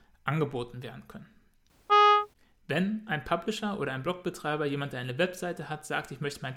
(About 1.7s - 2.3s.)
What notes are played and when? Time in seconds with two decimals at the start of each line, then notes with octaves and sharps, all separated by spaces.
1.91 G#4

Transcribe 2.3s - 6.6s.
Wenn ein Publisher oder ein Blogbetreiber, jemand, der eine Webseite hat, sagt, ich möchte meinen